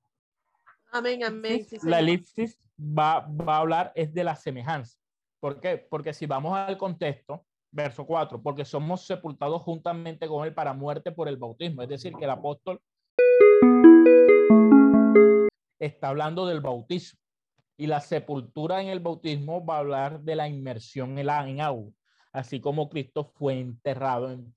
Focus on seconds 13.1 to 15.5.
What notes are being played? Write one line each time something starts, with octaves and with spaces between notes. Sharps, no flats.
B4
G#4
B3
E4
B4
G#4
A3
C#4
A3
G#4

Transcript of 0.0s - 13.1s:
Amén, amén. la elipsis va, va a hablar es de la semejanza. ¿Por qué? Porque si vamos al contexto, verso 4, porque somos sepultados juntamente con él para muerte por el bautismo. Es decir, que el apóstol